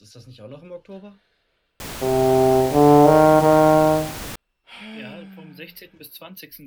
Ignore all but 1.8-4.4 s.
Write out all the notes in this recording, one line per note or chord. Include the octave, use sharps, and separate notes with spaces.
C3
D3
D#3
D#3